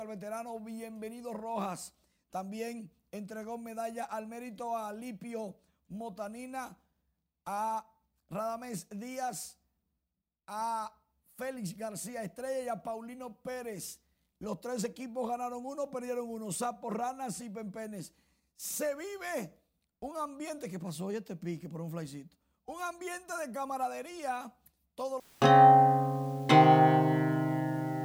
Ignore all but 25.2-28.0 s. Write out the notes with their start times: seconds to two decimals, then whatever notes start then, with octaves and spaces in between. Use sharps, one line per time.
25.42 C#3 C4 D#5
26.49 C3 D#3 F#5 C6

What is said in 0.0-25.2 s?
al veterano Bienvenido Rojas. También entregó medalla al mérito a Lipio Motanina, a Radamés Díaz, a Félix García Estrella y a Paulino Pérez. Los tres equipos ganaron uno, perdieron uno. Sapos, ranas y pempenes. Se vive un ambiente que pasó hoy este pique por un flycito. Un ambiente de camaradería todos